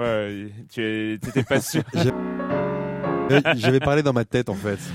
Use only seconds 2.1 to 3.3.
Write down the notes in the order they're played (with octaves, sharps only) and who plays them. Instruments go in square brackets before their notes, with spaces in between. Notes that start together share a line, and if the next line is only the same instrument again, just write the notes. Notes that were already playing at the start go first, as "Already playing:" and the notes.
Already playing: [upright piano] B1 B2 F#3 C#4
C#5
C#2 C#3 F#3 D4 D5
F2 F3 G#3 C#4 C#5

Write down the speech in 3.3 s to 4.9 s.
j'avais parlé dans ma tête en fait.